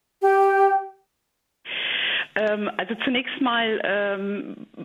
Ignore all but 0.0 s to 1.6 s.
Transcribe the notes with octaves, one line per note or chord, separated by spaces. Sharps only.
G4